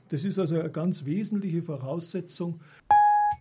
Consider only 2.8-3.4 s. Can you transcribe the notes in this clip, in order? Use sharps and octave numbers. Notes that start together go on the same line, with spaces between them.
G#5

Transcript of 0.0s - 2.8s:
Das ist also eine ganz wesentliche Voraussetzung,